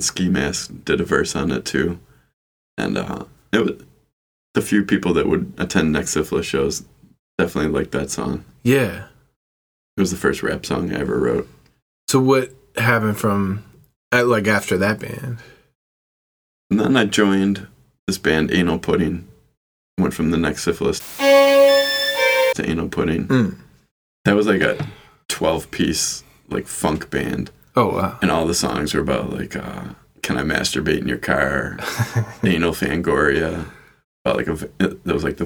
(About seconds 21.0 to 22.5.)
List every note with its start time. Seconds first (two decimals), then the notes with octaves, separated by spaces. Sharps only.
21.19 C#4 C#5
21.68 A6
22.15 A#4 C5